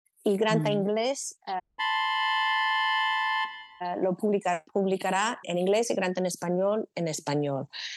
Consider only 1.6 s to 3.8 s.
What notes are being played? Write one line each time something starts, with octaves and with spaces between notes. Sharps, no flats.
A5 B5 C6